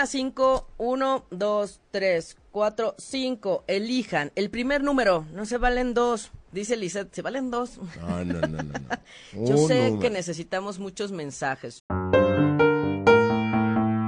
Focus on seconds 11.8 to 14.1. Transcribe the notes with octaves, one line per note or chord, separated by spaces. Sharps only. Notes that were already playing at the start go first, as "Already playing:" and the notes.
F#2
G2 C5
D3
D3 A#4
G2
A2 A#4
A2
A2
A2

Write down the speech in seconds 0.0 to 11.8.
las cinco. Uno, dos, tres, cuatro, cinco. Elijan. El primer número. No se valen dos. Dice Lizeth, ¿se valen dos? No, no, no, no. yo sé que necesitamos muchos mensajes,